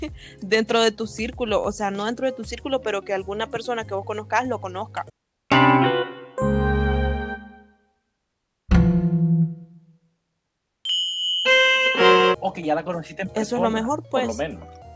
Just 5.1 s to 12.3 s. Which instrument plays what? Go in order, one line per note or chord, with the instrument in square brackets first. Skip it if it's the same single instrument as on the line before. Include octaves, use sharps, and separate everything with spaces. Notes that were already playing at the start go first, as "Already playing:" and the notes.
[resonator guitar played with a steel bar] C3 [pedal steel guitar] C#4 D4 B5
[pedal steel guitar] F4 F#4 B4
[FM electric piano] C#2 C5 [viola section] G#3 A#3 G5
[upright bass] E3 F3
[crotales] F#7 G7
[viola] C5 [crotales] E7
[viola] F#3 [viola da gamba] A#4 C5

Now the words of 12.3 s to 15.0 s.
O que ya la conociste en Eso es lo persona, mejor, Por pues. lo menos.